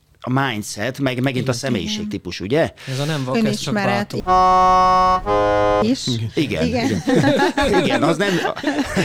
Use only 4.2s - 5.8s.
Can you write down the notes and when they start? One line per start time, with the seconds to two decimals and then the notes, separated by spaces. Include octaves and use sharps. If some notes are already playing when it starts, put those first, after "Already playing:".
4.27 F#3 F#4
5.26 G#2 G#3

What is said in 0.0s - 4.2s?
a mindset, meg megint igen, a személyiségtípus, ugye? Ez a nem vak, ez csak bátor.